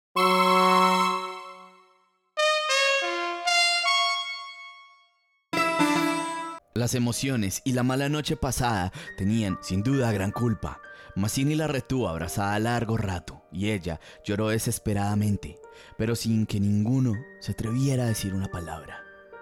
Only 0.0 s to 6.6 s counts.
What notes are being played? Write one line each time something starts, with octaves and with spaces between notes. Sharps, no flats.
F#3 C6 C#6 E6
D#5
C#5
F4
F5
C#6
E4 E5
D4 E4
E4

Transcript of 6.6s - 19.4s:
Las emociones y la mala noche pasada tenían, sin duda, gran culpa. Mazzini la retuvo abrazada largo rato, y ella lloró desesperadamente, pero sin que ninguno se atreviera a decir una palabra.